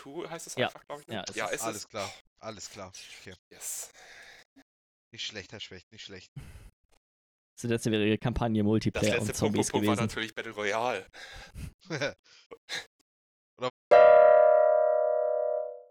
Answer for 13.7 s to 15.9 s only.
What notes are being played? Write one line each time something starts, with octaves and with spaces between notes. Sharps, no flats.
B4 D5 D#5 F5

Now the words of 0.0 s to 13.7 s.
II heißt es Ja. einfach, glaube ich. ne? Ja, Das ja ist ist alles es. klar. Alles klar. Okay. Yes. Nicht schlecht, Herr Schwächt, nicht schlecht. das letzte wäre Kampagne, Das Multiplayer letzte und Zombies Punkt, Punkt, Punkt war natürlich Battle Royale. Oder